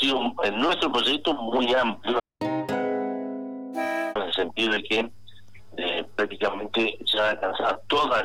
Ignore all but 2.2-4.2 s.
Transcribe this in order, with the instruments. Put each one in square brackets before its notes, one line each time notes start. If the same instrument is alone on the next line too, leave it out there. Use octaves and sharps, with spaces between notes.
[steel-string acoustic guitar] C3 D#4 [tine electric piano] A#5
[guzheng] G#3 [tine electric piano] C4 B4 [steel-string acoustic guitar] E5 F#5
[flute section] E4 D#5 G5